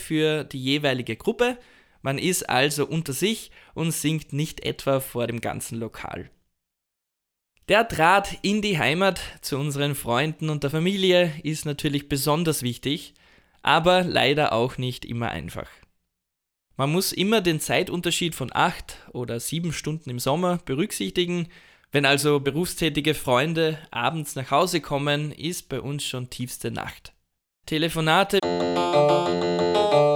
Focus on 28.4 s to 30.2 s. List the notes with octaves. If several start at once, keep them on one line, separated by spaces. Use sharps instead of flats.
F2
F2
F3
D3
F3
F2
F2
F2
G#3
D3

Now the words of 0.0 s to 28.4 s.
für die jeweilige Gruppe, man ist also unter sich und singt nicht etwa vor dem ganzen Lokal. Der Draht in die Heimat zu unseren Freunden und der Familie ist natürlich besonders wichtig, aber leider auch nicht immer einfach. Man muss immer den Zeitunterschied von acht oder sieben Stunden im Sommer berücksichtigen. Wenn also berufstätige Freunde abends nach Hause kommen, ist bei uns schon tiefste Nacht. Telefonate